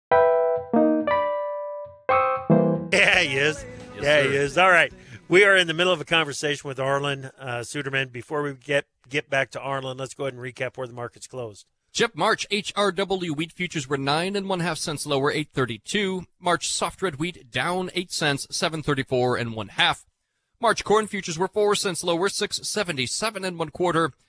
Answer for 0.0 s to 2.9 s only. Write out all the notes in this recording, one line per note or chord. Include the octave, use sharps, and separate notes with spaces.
B4 E5 G5 B5
A#3 D#4
D5 B5
C5 G5 C#6 D#6 E6
E3 G3 A#3 C5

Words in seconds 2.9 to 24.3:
yeah, he is. Yes, yeah, sir. he is. All right. We are in the middle of a conversation with Arlan uh, Suderman. Before we get get back to Arlan, let's go ahead and recap where the market's closed. Chip March HRW wheat futures were nine and one half cents lower, eight thirty two. March soft red wheat down eight cents, seven thirty four and one half. March corn futures were four cents lower, six seventy seven and one quarter.